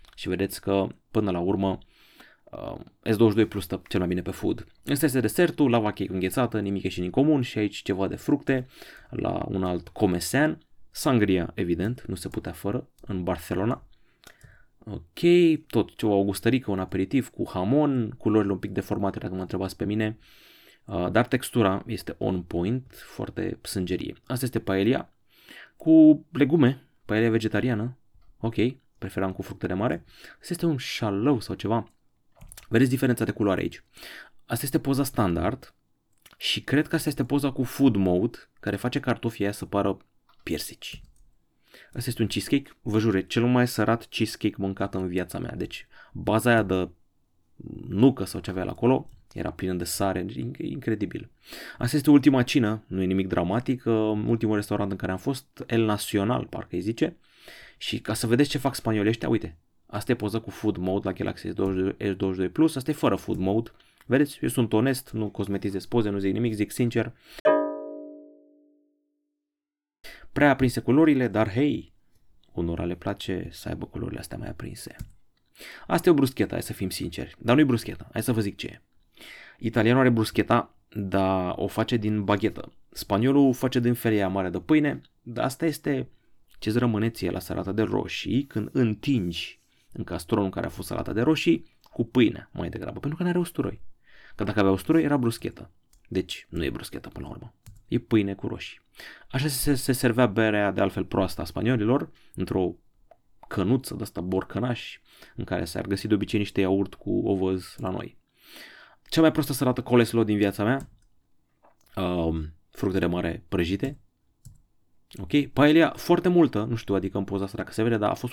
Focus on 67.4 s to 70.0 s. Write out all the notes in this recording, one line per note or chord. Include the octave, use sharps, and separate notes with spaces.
D4 F4 G4 A4 C#5 D#5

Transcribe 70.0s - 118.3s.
prea aprinse culorile, dar hei, unora le place să aibă culorile astea mai aprinse. Asta e o bruscheta, hai să fim sinceri. Dar nu e bruscheta, hai să vă zic ce e. Italianul are bruscheta, dar o face din baghetă. Spaniolul o face din feria mare de pâine, dar asta este ce-ți rămâne ție la salata de roșii când întingi în castronul care a fost salata de roșii cu pâine mai degrabă, pentru că nu are usturoi. Că dacă avea usturoi era bruschetă. Deci nu e bruschetă până la urmă. E pâine cu roșii. Așa se, se servea berea de altfel proastă a spaniolilor, într-o cănuță de asta borcănaș, în care s-ar găsi de obicei niște iaurt cu ovăz la noi. Cea mai prostă sărată coleslaw din viața mea, um, fructe de mare prăjite, Ok? Paelia foarte multă, nu știu, adică în poza asta dacă se vede, dar a fost